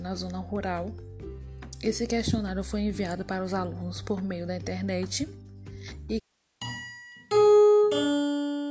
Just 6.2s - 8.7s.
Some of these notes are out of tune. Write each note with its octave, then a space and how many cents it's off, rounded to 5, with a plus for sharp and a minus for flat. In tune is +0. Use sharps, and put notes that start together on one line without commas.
B5 -35
G#4 +10
D4 -30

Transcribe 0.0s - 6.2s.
na zona rural. Esse questionário foi enviado para os alunos por meio da internet e